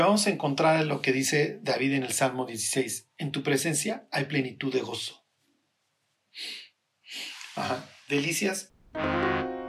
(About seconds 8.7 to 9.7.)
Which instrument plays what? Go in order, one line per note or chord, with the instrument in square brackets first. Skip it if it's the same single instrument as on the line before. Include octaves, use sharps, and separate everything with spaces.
[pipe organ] F2 D#3 G#3 [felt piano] D#4
[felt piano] C4
F4
F#4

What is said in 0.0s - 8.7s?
vamos a encontrar es lo que dice David en el Salmo 16. En tu presencia hay plenitud de gozo. delicias